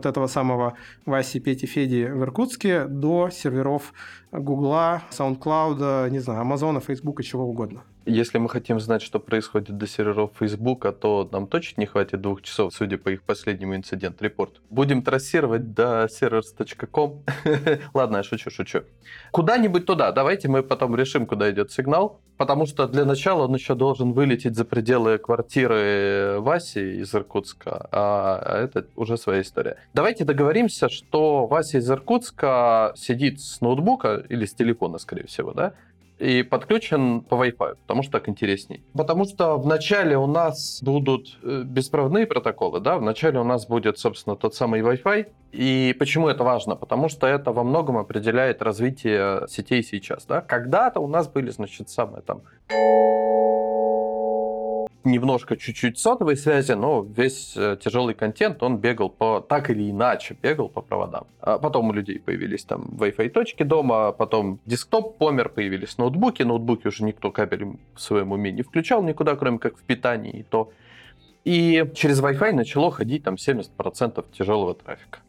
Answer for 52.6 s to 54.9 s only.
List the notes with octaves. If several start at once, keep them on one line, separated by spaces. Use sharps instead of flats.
A3 A4 A#4 C#5 F#5 G#5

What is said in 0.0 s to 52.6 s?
этого самого Васи, Пети, Феди в Иркутске до серверов Гугла, SoundCloud, не знаю, Амазона, Фейсбука, чего угодно. Если мы хотим знать, что происходит до серверов Facebook, то нам точно не хватит двух часов, судя по их последнему инцидент-репорту. Будем трассировать до servers.com. Ладно, я шучу, шучу. Куда-нибудь туда. Давайте мы потом решим, куда идет сигнал. Потому что для начала он еще должен вылететь за пределы квартиры Васи из Иркутска, а это уже своя история. Давайте договоримся, что Вася из Иркутска сидит с ноутбука или с телефона, скорее всего, да, и подключен по Wi-Fi, потому что так интересней. Потому что вначале у нас будут э, беспроводные протоколы, да, вначале у нас будет, собственно, тот самый Wi-Fi. И почему это важно? Потому что это во многом определяет развитие сетей сейчас, да. Когда-то у нас были, значит, самые там